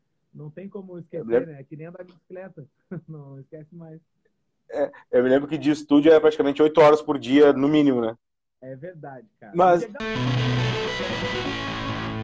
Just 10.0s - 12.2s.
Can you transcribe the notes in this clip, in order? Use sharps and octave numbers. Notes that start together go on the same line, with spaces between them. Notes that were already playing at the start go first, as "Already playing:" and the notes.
Already playing: A3
B2 B3
C#4
A3 B3
B3
F#3 A4
A4
F#3
B4
A2 C#5
B4
A2 B4
F#4
A2 C#4
A2
A2